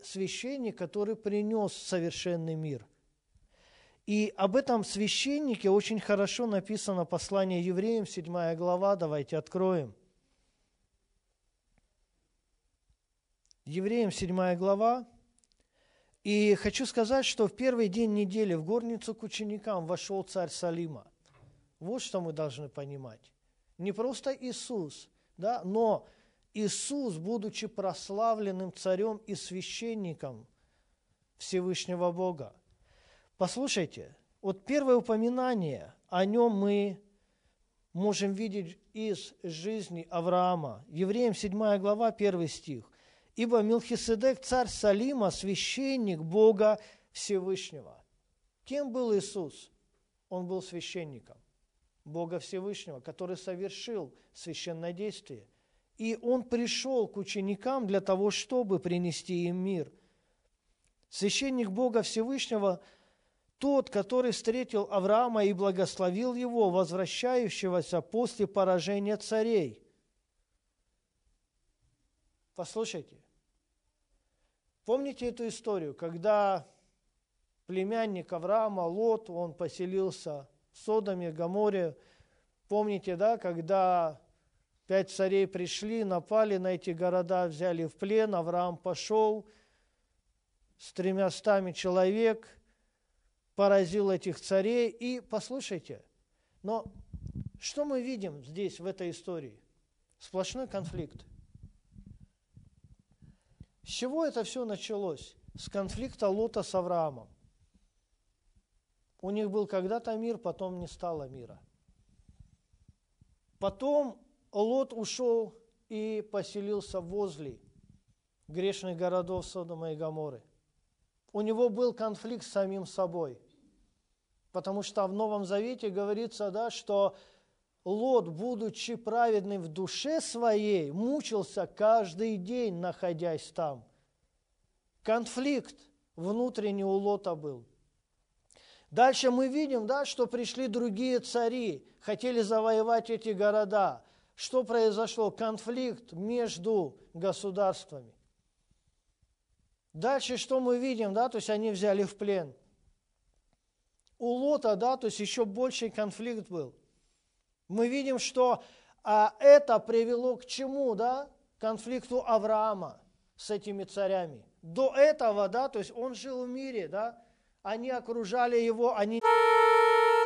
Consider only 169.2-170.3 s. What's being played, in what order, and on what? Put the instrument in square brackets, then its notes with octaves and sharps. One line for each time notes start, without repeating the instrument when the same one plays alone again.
[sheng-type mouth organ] A4 A#4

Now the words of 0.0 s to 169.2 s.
священник, который принес совершенный мир. И об этом священнике очень хорошо написано послание евреям, 7 глава, давайте откроем. Евреям 7 глава, и хочу сказать, что в первый день недели в горницу к ученикам вошел царь Салима. Вот что мы должны понимать. Не просто Иисус, да, но Иисус, будучи прославленным царем и священником Всевышнего Бога. Послушайте, вот первое упоминание о нем мы можем видеть из жизни Авраама. Евреям 7 глава, 1 стих. «Ибо Милхиседек, царь Салима, священник Бога Всевышнего». Кем был Иисус? Он был священником Бога Всевышнего, который совершил священное действие. И он пришел к ученикам для того, чтобы принести им мир. Священник Бога Всевышнего– тот, который встретил Авраама и благословил его, возвращающегося после поражения царей. Послушайте, помните эту историю, когда племянник Авраама, Лот, он поселился в Содоме, Гаморе. Помните, да, когда пять царей пришли, напали на эти города, взяли в плен, Авраам пошел с тремястами человек– поразил этих царей. И послушайте, но что мы видим здесь, в этой истории? Сплошной конфликт. С чего это все началось? С конфликта Лота с Авраамом. У них был когда-то мир, потом не стало мира. Потом Лот ушел и поселился возле грешных городов Содома и Гаморы. У него был конфликт с самим собой– Потому что в Новом Завете говорится, да, что Лот, будучи праведным в душе своей, мучился каждый день, находясь там. Конфликт внутренний у Лота был. Дальше мы видим, да, что пришли другие цари, хотели завоевать эти города. Что произошло? Конфликт между государствами. Дальше что мы видим, да, то есть они взяли в плен– у Лота, да, то есть еще больший конфликт был. Мы видим, что а, это привело к чему, да? Конфликту Авраама с этими царями. До этого, да, то есть он жил в мире, да, они окружали его, они